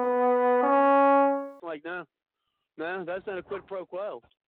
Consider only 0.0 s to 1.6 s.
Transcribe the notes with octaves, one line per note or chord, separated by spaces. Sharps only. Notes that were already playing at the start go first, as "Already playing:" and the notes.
Already playing: B3
C#4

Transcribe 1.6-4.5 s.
like, no, no, that's not a quid pro quo.